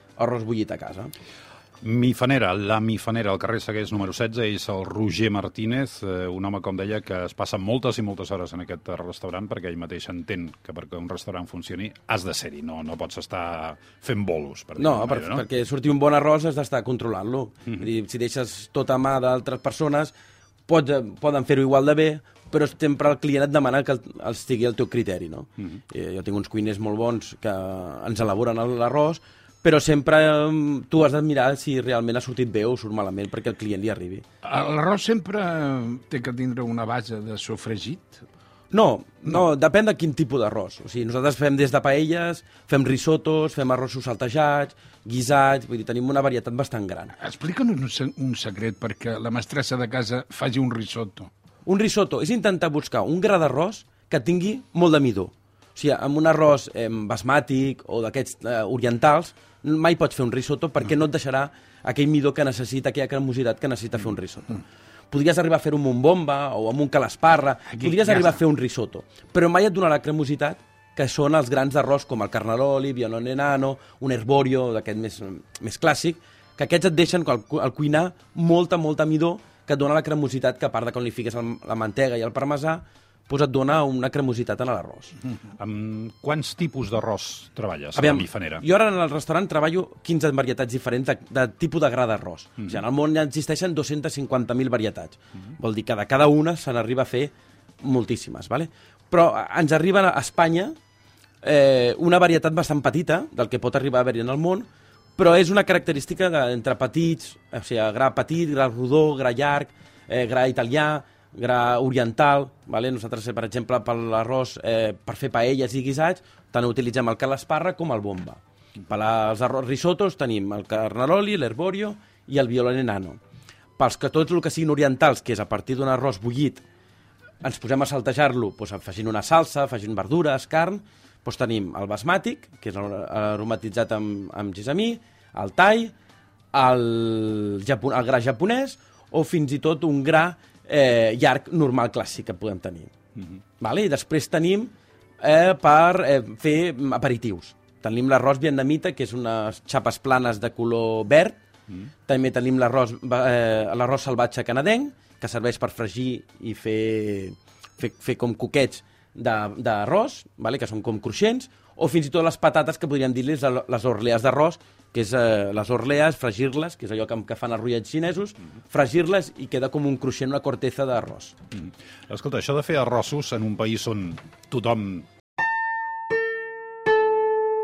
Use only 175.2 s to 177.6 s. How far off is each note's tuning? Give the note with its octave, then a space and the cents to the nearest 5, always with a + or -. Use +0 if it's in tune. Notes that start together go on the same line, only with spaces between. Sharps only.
A5 +45
A4 +45
A4 -15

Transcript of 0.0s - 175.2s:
arròs bullit a casa. Mifanera, la Mifanera, al carrer Segués número 16, és el Roger Martínez, eh, un home, com deia, que es passa moltes i moltes hores en aquest restaurant perquè ell mateix entén que perquè un restaurant funcioni has de ser-hi, no, no pots estar fent bolos. Per no, per, no, perquè sortir un bon arròs has d'estar controlant-lo. Mm -hmm. Si deixes tot a mà d'altres persones, pot, poden fer-ho igual de bé, però sempre el client et demana que el, estigui al teu criteri. No? Mm -hmm. eh, jo tinc uns cuiners molt bons que ens elaboren l'arròs, però sempre tu has de mirar si realment ha sortit bé o surt malament perquè el client li arribi. L'arròs sempre té que tindre una base de sofregit? No, no, depèn de quin tipus d'arròs. O sigui, nosaltres fem des de paelles, fem risotos, fem arrossos saltejats, guisats, vull dir, tenim una varietat bastant gran. Explica'ns un, un secret perquè la mestressa de casa faci un risotto. Un risotto és intentar buscar un gra d'arròs que tingui molt de midó. O sigui, amb un arròs eh, basmàtic o d'aquests eh, orientals, mai pots fer un risotto perquè no et deixarà aquell midó que necessita, aquella cremositat que necessita fer un risotto. Podries arribar a fer un amb un bomba o amb un calasparra, Aquí, podries ja arribar a fer un risotto, però mai et donarà cremositat que són els grans d'arròs com el carnaroli, violone nano, un herborio d'aquest més, més clàssic, que aquests et deixen al, al cuinar molta, molta midó que et dona la cremositat que a part de quan li fiques la mantega i el parmesà pues et dona una cremositat en l'arròs. Mm -hmm. Amb quants tipus d'arròs treballes Aviam, a la bifanera? Jo ara en el restaurant treballo 15 varietats diferents de, de tipus de gra d'arròs. Mm -hmm. o sigui, en el món ja existeixen 250.000 varietats. Mm -hmm. Vol dir que de cada una se n'arriba a fer moltíssimes. Vale? Però ens arriba a Espanya eh, una varietat bastant petita del que pot arribar a haver-hi en el món, però és una característica de, entre petits, o sigui, gra petit, gra rodó, gra llarg, eh, gra italià, gra oriental, vale? nosaltres, eh, per exemple, per l'arròs, eh, per fer paelles i guisats, tant utilitzem el calasparra com el bomba. Per als arròs risotos tenim el carnaroli, l'herborio i el violone nano. Pels que tots el que siguin orientals, que és a partir d'un arròs bullit, ens posem a saltejar-lo doncs, afegint una salsa, afegint verdures, carn, doncs tenim el basmàtic, que és aromatitzat amb, amb gisamí, el thai, el, japon, el gra japonès, o fins i tot un gra eh, llarg normal clàssic que podem tenir. Mm -hmm. vale? I després tenim eh, per eh, fer aperitius. Tenim l'arròs vietnamita, que és unes xapes planes de color verd. Mm. També tenim l'arròs eh, salvatge canadenc, que serveix per fregir i fer, fer, fer com coquets d'arròs, vale? que són com cruixents, o fins i tot les patates que podríem dir-les les orlees d'arròs, que és eh, les orlees, fregir-les, que és allò que, que fan els rotllets xinesos, -hmm. fregir-les i queda com un cruixent, una corteza d'arròs. Mm. Escolta, això de fer arrossos en un país on tothom